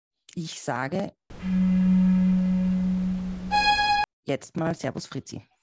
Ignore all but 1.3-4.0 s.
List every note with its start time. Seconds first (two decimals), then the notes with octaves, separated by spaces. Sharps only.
1.41 F#3
3.54 G#5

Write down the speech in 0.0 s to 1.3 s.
ich sage